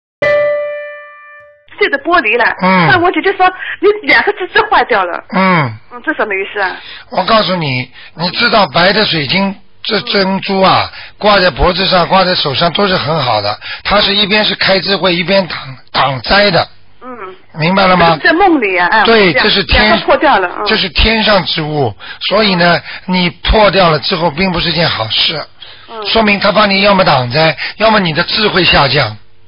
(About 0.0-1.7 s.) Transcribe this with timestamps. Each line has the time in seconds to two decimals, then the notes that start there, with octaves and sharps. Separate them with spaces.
0.22 D5 B6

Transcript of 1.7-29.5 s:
碎的玻璃了，嗯，那我姐姐说你两个吱吱坏掉了，嗯，嗯，这什么意思啊？我告诉你，你知道白的水晶这珍珠啊，挂在脖子上、挂在手上都是很好的，它是一边是开智慧，一边挡挡灾的，嗯。嗯，明白了吗？在梦里啊，哎对，这是天个破掉了，嗯，这是天上之物，所以呢，你破掉了之后，并不是件好事，嗯，说明他帮你要么挡灾，要么你的智慧下降。